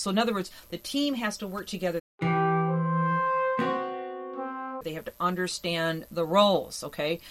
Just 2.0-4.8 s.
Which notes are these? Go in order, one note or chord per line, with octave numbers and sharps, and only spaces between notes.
E3 G4
C5
B3 C4 F#4
C4